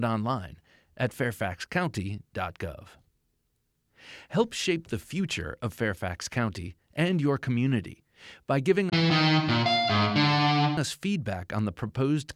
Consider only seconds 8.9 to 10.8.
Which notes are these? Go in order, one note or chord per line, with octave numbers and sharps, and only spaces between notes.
E3
D#3
A#2
F5
G#2
D3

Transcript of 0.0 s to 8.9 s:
online at fairfaxcounty.gov. Help shape the future of Fairfax County and your community by giving